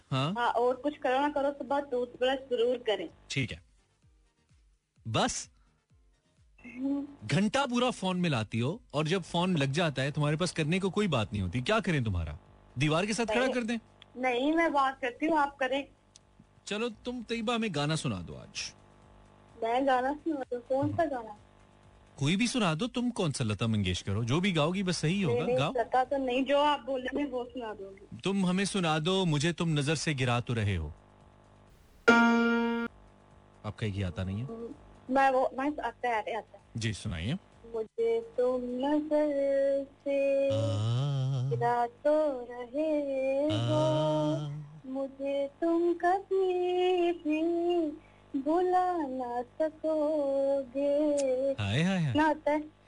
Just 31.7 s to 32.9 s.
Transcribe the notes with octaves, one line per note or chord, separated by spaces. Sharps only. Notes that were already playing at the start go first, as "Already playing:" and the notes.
A#3 A#4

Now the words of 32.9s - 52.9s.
आपका ही आता नहीं है? मैं वो मैं आता है आता है। जी सुनाइए। मुझे तुम नज़र से गिरा तो रहे हो। मुझे तुम कभी भी भुला ना सकोगे। हाय हाय ना आता है।